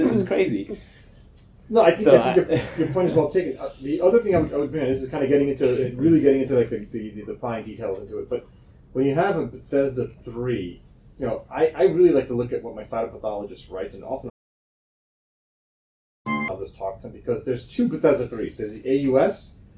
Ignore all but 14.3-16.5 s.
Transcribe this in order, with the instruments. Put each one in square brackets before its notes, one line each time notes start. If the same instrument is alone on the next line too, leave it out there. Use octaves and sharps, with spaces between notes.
[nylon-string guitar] D2 [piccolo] C6